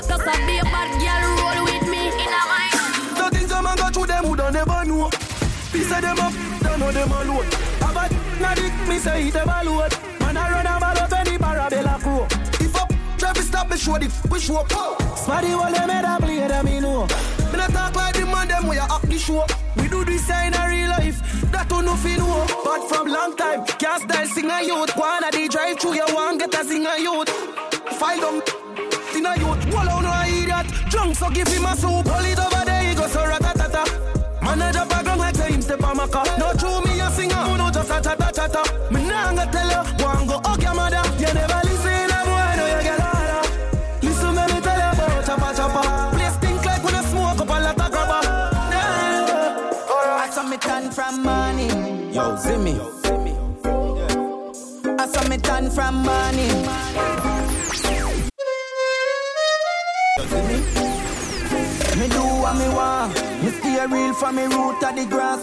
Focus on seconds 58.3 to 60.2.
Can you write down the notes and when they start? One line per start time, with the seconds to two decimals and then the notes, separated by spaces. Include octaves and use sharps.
58.39 C#5
58.45 C5
58.75 C5
59.05 C#5
59.35 D#5
59.59 D#5
59.65 F5
59.86 F5
59.95 F#5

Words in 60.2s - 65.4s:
Me do what me want. Me stay real from me root of the grass.